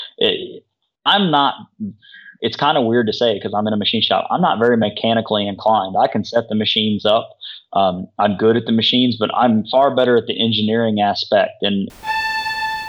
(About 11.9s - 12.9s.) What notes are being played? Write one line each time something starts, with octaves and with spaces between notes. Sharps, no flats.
A5